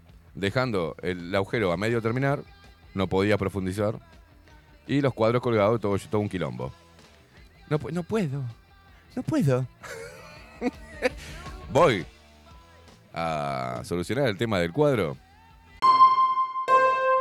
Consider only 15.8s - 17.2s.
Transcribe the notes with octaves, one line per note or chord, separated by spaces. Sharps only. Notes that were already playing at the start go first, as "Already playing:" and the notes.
C6
C5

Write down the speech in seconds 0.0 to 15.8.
Dejando el agujero a medio terminar, no podía profundizar. Y los cuadros colgados, todo, todo un quilombo. No, no puedo. No puedo. Voy a solucionar el tema del cuadro.